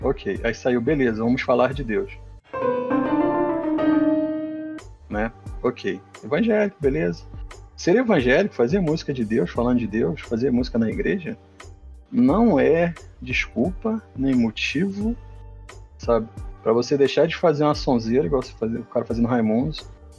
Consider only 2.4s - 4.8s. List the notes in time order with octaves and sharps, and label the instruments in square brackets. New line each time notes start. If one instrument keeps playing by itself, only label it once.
[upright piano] C5
B3 B4
[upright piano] C4 C5 [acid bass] D4
[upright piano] D4 D5 [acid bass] D#4
[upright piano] D4 D5 [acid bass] F4
[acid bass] F4
E4
D#4
[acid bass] D4 [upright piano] D#4 D#5
[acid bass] D4